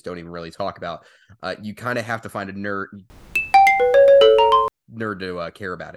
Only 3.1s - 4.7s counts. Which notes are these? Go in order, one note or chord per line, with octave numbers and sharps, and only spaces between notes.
E7
G5
C7
B4
C#5
C#5
A4
A#5
C6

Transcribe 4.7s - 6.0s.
nerd to uh, care about